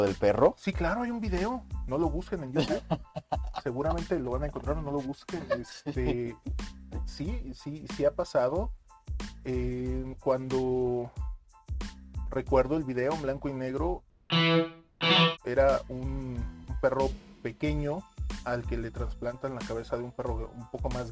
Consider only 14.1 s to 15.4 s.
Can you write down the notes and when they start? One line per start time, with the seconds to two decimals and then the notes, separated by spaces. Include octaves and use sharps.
14.32 E3
15.03 E3
15.10 F#3
15.17 E3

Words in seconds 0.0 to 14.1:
del perro? Sí, claro, hay un video. No lo busquen en YouTube. Seguramente lo van a encontrar o no lo busquen. Este, sí, sí, sí ha pasado. Eh, cuando recuerdo el video en blanco y negro,